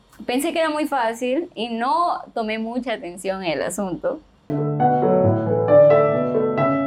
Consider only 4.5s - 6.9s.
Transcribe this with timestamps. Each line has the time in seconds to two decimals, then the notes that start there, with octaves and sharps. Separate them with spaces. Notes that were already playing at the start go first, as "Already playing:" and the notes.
Already playing: D3 E5
4.58 A3
4.79 B2 F#5
5.02 F#3 A3
5.23 A2
5.46 E3 A3
5.68 D3 D5
5.90 A3 E5
6.13 B2
6.35 A3
6.57 C#3 E5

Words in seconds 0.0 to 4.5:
pensé que era muy fácil y no tomé mucha atención en el asunto,